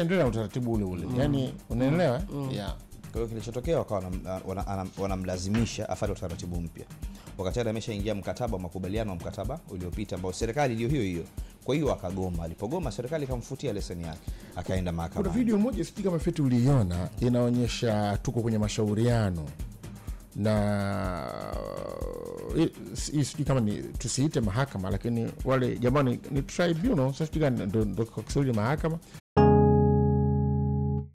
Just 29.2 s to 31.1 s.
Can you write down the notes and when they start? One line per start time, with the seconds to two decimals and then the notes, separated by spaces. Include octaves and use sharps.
29.37 E2 C#3 G#3 G#4 G#5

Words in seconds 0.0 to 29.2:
na utaratibu ule ule. Yani unaelewa? Yeah. kwa hiyo kilichotokea wakawa wana- wanamlazimisha afate utaratibu mpya. Wakati tayari ameshaingia mkataba wa makubaliano wa mkataba uliopita ambao serikali ndio hiyo hiyo. Kwa hiyo akagoma. Alipogoma serikali ikamfutia leseni yake akaenda kuna video moja sijui kama feti uliiona inaonyesha tuko kwenye mashauriano na hii sijui kama ni tusiite mahakama lakini wale jamani ni tribunal sasa sijui kama ndo- ndo kwa kiswahili mahakama.